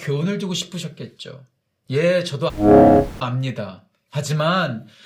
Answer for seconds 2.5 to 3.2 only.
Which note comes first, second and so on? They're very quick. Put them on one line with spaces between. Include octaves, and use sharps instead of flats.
G#2 E2 C#3